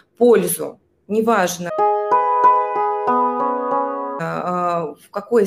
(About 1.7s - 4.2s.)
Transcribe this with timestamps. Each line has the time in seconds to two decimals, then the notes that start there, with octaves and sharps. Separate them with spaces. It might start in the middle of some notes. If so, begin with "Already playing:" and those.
Already playing: D#5
1.78 G#4
2.11 B4
2.44 B4
2.75 G#4
3.07 B3
3.40 C#4
3.71 C#4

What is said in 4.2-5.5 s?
а, в какой